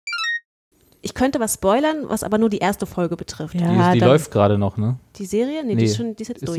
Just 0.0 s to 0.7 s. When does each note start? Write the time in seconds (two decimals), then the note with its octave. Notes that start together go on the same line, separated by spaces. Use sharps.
0.07 D7
0.13 F6
0.18 E6
0.24 A#6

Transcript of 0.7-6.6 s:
ich könnte was spoilern, was aber nur die erste Folge betrifft. Ja. Die, die läuft gerade noch, ne? Die Serie? Nee, Nee. die ist schon, die ist jetzt Ist durch.